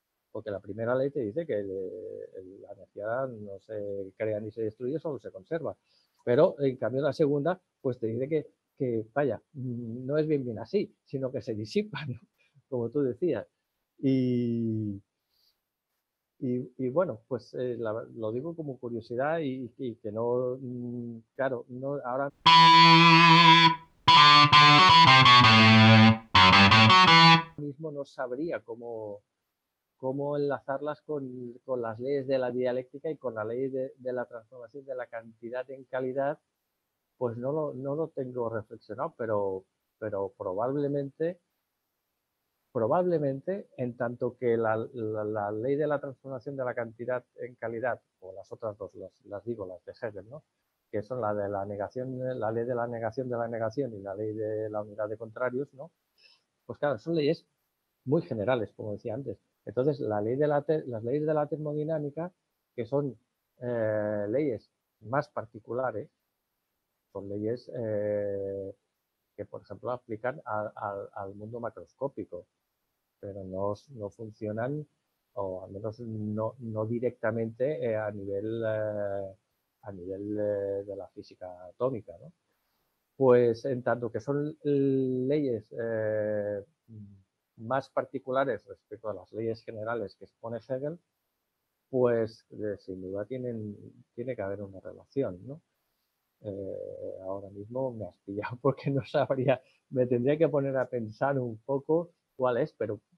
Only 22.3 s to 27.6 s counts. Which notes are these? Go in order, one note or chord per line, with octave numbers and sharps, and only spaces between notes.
E3
E3
D3
D3
F#3
E3
C3
B2
A2
F#2
G2
A2
F#3
E3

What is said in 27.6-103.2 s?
mismo no sabría cómo, cómo enlazarlas con, con, las leyes de la dialéctica y con la ley de, de, la transformación de la cantidad en calidad, pues no lo, no lo tengo reflexionado, pero, pero probablemente, probablemente, en tanto que la, la, ley de la transformación de la cantidad en calidad, o las otras dos, las, las digo, las de Hegel, ¿no? Que son la de la negación, la ley de la negación de la negación y la ley de la unidad de contrarios, ¿no? Pues claro, son leyes muy generales, como decía antes. Entonces, las leyes de la termodinámica, que son eh, leyes más particulares, son leyes eh, que, por ejemplo, aplican al mundo macroscópico, pero no, funcionan, o al menos no, no directamente eh, a nivel a nivel de, la física atómica, ¿no? Pues en tanto que son leyes eh, más particulares respecto a las leyes generales que expone Hegel, pues sin duda tienen, tiene que haber una relación, ¿no? eh, ahora mismo me has pillado porque no sabría, me tendría que poner a pensar un poco cuál es, pero